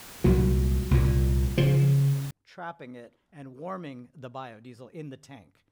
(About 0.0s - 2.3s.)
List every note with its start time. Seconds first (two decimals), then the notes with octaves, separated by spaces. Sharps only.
0.24 C2 A#2 F#3
0.91 C2 A#2
1.58 C#3 F3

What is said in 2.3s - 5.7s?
trapping it, and warming the biodiesel in the tank.